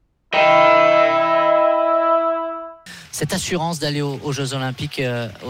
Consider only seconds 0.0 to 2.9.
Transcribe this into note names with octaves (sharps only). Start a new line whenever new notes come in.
E4 D#5 G5